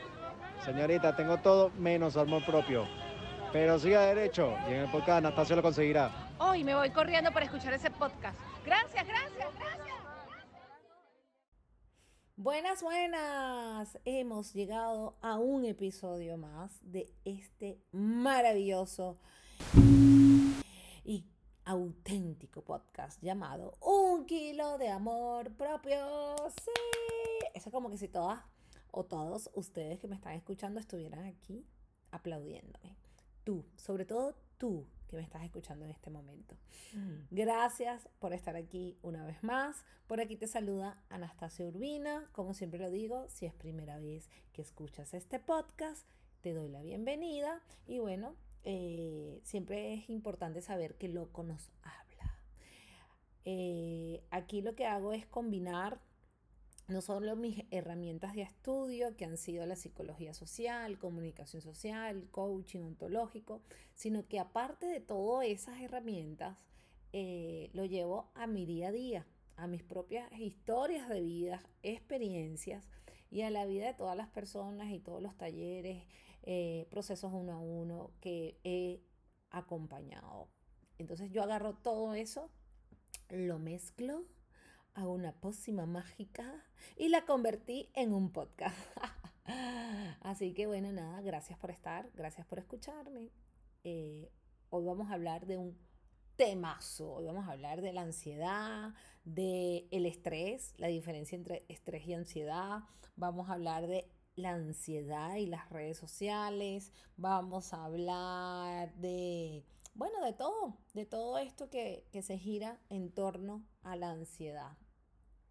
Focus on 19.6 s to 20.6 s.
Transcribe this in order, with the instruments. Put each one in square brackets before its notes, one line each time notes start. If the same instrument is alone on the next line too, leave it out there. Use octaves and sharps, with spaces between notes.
[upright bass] A#2 C#4